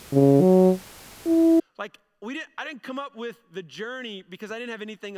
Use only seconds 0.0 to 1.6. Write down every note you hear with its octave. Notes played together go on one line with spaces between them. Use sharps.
C#3
F#3
E4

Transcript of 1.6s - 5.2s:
Like, we didn't, I didn't come up with the journey because I didn't have anything